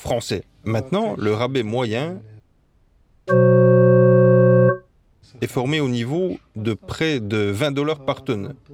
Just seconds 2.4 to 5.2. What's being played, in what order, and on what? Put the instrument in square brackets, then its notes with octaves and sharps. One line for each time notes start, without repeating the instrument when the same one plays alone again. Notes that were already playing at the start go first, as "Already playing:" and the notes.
[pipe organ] B2 F#3 F#4 C5